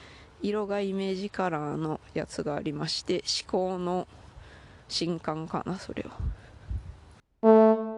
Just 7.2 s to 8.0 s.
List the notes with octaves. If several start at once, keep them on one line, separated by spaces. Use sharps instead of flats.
A3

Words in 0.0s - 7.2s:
色がイメージカラーのやつがありまして思考の新刊かなそれは。